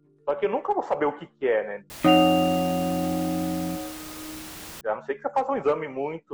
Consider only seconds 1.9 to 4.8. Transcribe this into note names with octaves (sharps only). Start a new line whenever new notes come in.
F2 D#4 C#5 F#5 F7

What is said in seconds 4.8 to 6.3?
A não ser que você faça um exame muito.